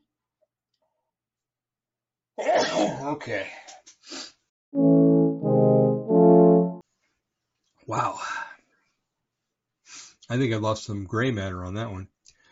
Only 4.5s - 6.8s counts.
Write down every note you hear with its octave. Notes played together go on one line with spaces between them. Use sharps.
E3 A3 C#4
C3 D#3 G#3 C4
F3 A3 C#4 F4